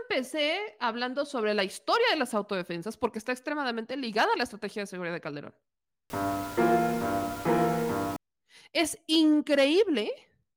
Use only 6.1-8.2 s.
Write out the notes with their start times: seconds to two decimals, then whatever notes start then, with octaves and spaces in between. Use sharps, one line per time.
6.13 G2
6.57 E3 A#3 F4 A#4
7.01 G2
7.45 E3 A#3 F4 A#4
7.89 G2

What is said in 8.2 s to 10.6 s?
Es increíble